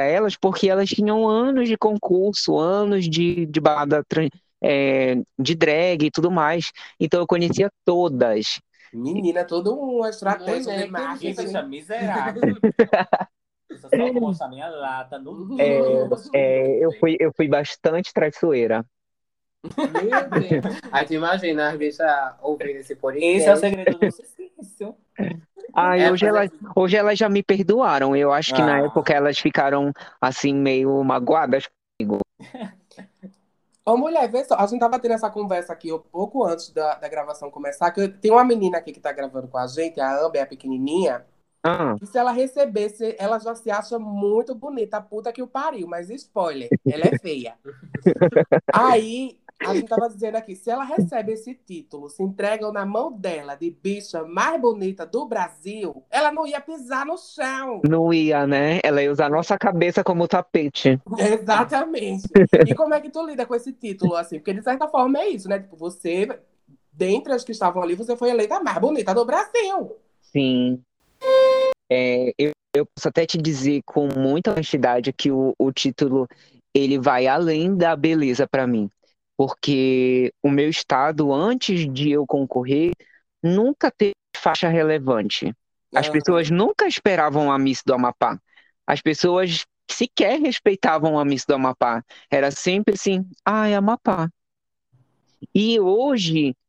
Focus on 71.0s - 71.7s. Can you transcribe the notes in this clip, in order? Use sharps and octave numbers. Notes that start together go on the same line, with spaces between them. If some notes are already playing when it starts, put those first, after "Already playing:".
C5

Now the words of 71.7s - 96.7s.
É, eu, eu posso até te dizer com muita honestidade que o, o título ele vai além da beleza para mim. Porque o meu estado, antes de eu concorrer, nunca teve faixa relevante. As Ah. pessoas nunca esperavam a Miss do Amapá. As pessoas sequer respeitavam a Miss do Amapá. Era sempre assim, ai, Amapá. E hoje